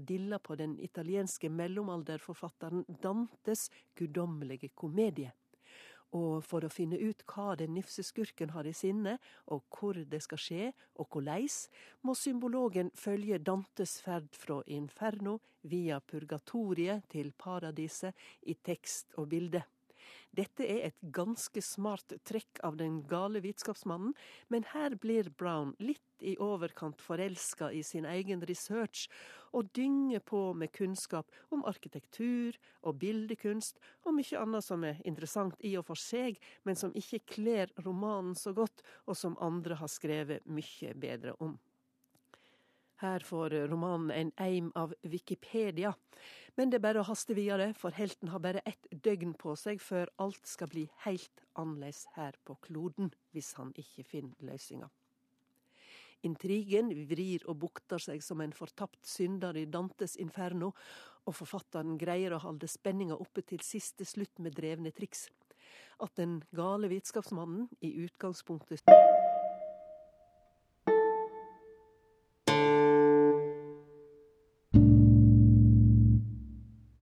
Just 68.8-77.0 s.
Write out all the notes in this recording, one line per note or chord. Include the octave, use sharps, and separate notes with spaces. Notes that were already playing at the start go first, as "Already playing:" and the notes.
D#5 F5
A4
D3
C2 A2 D4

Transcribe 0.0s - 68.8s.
dilla på den italienske mellomalderforfatteren Dantes guddommelige komedie. Og for å finne ut hva den nifse skurken har i sinne, og hvor det skal skje, og korleis, må symbologen følge Dantes ferd fra inferno via purgatoriet til paradiset i tekst og bilde. Dette er et ganske smart trekk av den gale vitenskapsmannen, men her blir Brown litt i overkant forelska i sin egen research, og dynger på med kunnskap om arkitektur og bildekunst, og mye annet som er interessant i og for seg, men som ikke kler romanen så godt, og som andre har skrevet mye bedre om. Her får romanen en eim av Wikipedia. Men det er bare å haste videre, for helten har bare ett døgn på seg før alt skal bli helt annerledes her på kloden, hvis han ikke finner løsninga. Intrigen vrir og bukter seg som en fortapt synder i Dantes inferno, og forfatteren greier å holde spenninga oppe til siste slutt med drevne triks. At den gale vitenskapsmannen i utgangspunktet